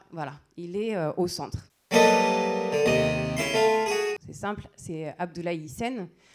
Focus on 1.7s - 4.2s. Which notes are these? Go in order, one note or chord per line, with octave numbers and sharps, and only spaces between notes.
F#3 G3 A#3 A4 B4 D#5
D3
D#2 C3 D#5
C#3 E4 C6
A3 F4
F#4 G#4